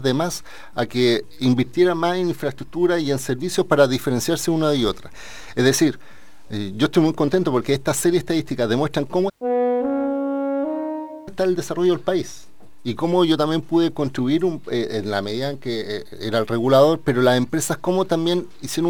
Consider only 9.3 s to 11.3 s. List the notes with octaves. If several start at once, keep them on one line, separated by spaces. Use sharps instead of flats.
B3
C#4
D#4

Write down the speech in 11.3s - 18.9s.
está el desarrollo del país y cómo yo también pude contribuir eh, en la medida en que eh, era el regulador, pero las empresas cómo también hicieron